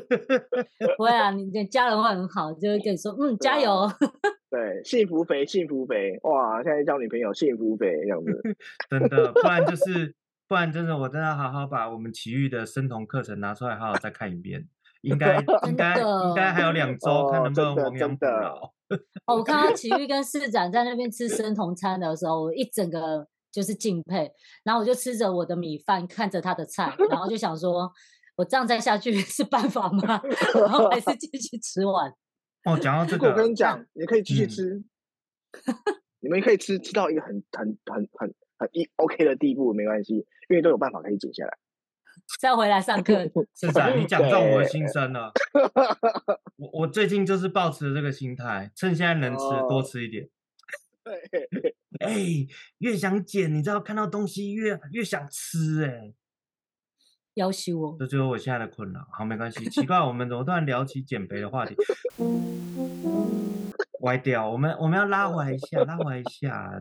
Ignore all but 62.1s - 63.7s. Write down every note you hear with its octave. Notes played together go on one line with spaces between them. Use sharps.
F3 A#3
F3
C4
F#3 E4
G#3
A#3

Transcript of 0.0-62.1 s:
不会啊，你的家人会很好，就会跟你说，嗯，加油。对，幸福肥，幸福肥，哇！现在交女朋友，幸福肥这样子，真的，不然就是，不然真的，我真的好好把我们奇遇的生酮课程拿出来，好好再看一遍。应该，应该，应该还有两周，哦、看能不能亡羊补牢。哦，我看到奇遇跟市长在那边吃生酮餐的时候，我一整个就是敬佩。然后我就吃着我的米饭，看着他的菜，然后就想说，我这样再下去 是办法吗？然后还是继续吃完。哦，讲到这个，我跟你讲，你可以继续吃，嗯、你们可以吃吃到一个很很很很很一 OK 的地步，没关系，因为都有办法可以减下来。再回来上课， 是啊，你讲中我的心声了。我我最近就是抱持这个心态，趁现在能吃，哦、多吃一点。对，哎、欸，越想减，你知道看到东西越越想吃、欸，哎。要挟我，这就是我现在的困扰。好，没关系。奇怪，我们怎么突然聊起减肥的话题，